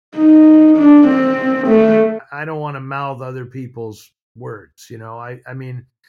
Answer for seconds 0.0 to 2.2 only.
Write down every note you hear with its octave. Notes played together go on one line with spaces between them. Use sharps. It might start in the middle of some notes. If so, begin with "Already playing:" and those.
D#4
D4
C4
A3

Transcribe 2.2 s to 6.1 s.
I don't want to mouth other people's words, you know. I I mean